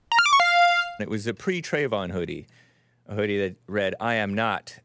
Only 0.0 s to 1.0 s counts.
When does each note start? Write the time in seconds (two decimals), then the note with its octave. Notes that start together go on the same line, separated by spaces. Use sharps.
0.12 A#5
0.19 F6
0.26 D6
0.33 C#6
0.40 F5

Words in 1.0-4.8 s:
It was a pre Trayvon hoodie, a hoodie that read, I am not